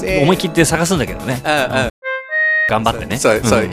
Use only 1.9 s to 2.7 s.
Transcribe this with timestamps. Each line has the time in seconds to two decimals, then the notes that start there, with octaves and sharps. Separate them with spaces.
2.04 C5
2.31 D#5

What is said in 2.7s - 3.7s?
頑張ってね。そうそう、ん。